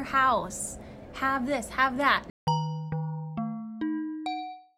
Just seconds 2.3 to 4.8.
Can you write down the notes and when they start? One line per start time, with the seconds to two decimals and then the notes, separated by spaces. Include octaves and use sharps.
2.47 D#3 A#5
2.92 D#3
3.37 A3
3.81 D#4
4.26 F#5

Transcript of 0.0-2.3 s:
house. Have this, have that.